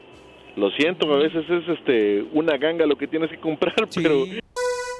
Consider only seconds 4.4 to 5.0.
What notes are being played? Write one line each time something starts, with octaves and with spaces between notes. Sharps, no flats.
B4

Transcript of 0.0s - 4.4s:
lo siento, a veces es este una ganga lo que tienes que comprar, pero